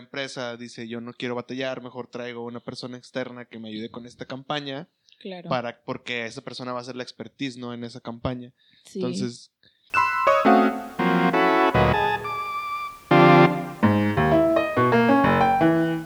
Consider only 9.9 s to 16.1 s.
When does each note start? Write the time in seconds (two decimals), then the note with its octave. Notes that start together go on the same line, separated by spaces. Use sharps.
9.94 B5 C6 E6 F#6 E7
10.27 C#5 D#5 C#6 D#6
10.45 A3 C4 C#4 F#4 F5 F#5
10.99 F3 F#3 A#3 C4
11.33 C#4 E4 F#4 A4 B5
11.74 D2 A#2 F#3 B4 D#5
11.93 G#4 A5
12.24 D6
13.11 D3 F3 C4 D4 F4 G4
13.83 G#2
14.17 D#2
14.32 E4
14.56 D#5
14.77 B2
14.92 A#3
15.09 C#4
15.24 F#1
15.41 G5
15.61 E3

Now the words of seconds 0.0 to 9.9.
empresa dice, yo no quiero batallar, mejor traigo una persona externa que me ayude con esta campaña, Claro. para, porque esa persona va a ser la expertise, ¿no? En esa campaña. Sí. Entonces,